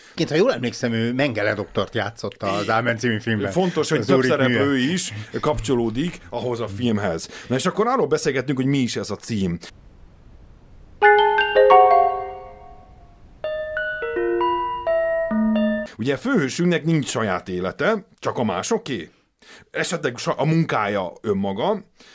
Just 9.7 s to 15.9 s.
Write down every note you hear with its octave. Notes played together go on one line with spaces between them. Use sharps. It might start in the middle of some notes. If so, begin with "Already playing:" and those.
G#4 G#5 F#6 A6 C7
A5 G7
G6 F7
G#4 C5 D#5
G4 F#5 A#5 C#6
F5
D#5
F#6
A#4
F4
B5
E5
A3
D#5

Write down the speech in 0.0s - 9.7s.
Két, ha jól emlékszem, ő Mengele doktort játszott az Ámen című filmben. Fontos, hogy több szereplő is kapcsolódik ahhoz a filmhez. Na és akkor arról beszélgetünk, hogy mi is ez a cím.